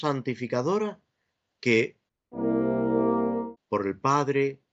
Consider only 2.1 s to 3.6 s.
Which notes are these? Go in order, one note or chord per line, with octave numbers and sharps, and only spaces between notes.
C2 A#3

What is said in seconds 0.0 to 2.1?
santificadora que